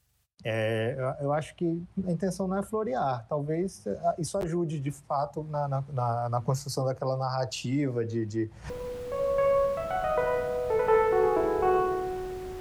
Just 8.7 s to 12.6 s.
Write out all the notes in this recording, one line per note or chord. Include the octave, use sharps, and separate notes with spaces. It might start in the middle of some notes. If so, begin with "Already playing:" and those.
Already playing: B4
C#5
C#5
E5
F#5
D#5
B4
A4
B4
A4
F#4
G#4
E4
F#4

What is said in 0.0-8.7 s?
é, eu, acho que a intenção não é florear. Talvez é, isso ajude de fato na, na, na construção daquela narrativa, de, de